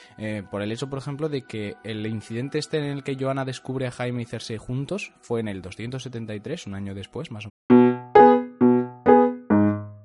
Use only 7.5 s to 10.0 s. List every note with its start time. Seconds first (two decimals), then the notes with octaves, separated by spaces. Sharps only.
7.70 B2
8.15 B3 G#4
8.61 B2
9.06 B3 G#4
9.50 G#2